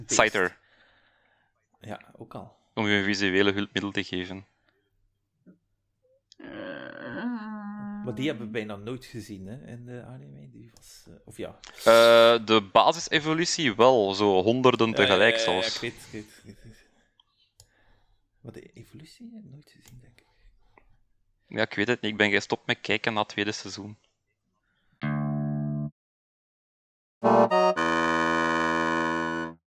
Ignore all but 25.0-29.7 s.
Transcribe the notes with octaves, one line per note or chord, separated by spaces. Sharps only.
D2
A#2 G3 A3
F#3 D#5 A#5
E2 F#6